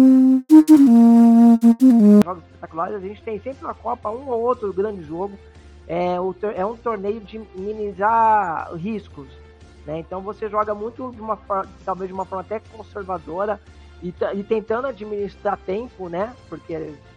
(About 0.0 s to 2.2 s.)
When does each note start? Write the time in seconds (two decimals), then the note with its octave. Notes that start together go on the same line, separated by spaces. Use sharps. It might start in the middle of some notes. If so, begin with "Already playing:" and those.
Already playing: C4
0.50 D#4
0.69 D#4
0.78 C#4
0.87 A#3
1.62 A#3
1.81 C4
1.91 A#3
2.00 G#3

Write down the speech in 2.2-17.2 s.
Jogos espetaculares. A gente tem sempre na Copa um ou outro grande jogo. É, o é um torneio de minimizar riscos. Né? Então você joga muito de uma talvez de uma forma até conservadora e, e tentando administrar tempo, né? Porque